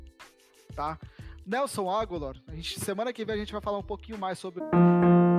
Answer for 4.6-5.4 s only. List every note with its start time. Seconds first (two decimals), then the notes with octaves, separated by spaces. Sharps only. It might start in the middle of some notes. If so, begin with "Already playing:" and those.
Already playing: D#4
4.73 F3
5.02 F3